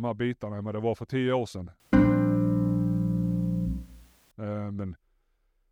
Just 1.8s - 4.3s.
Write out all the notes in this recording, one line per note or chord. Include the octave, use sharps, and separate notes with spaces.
A#1 G3 C4 D4